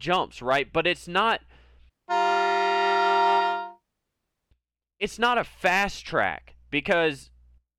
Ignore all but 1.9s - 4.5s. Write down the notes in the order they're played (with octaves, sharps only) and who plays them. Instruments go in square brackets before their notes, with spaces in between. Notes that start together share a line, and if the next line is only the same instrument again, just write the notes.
[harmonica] G3 F4 A#5